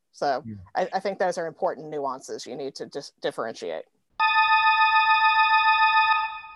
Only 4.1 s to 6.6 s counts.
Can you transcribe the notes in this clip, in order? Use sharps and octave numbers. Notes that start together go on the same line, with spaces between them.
A5 D#6